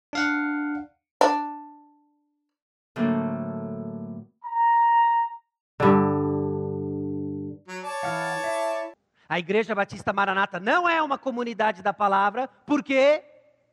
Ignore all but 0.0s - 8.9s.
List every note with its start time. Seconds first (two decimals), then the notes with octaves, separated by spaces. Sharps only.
0.13 D4 F5 F#5
1.21 D4
2.96 A2 D3 F#3 A#3 C4
4.44 A#5
5.80 G2 D3
7.68 F#3
7.84 C#5 D5 A5
8.03 E3 F5 F#5 F6
8.44 E4 E5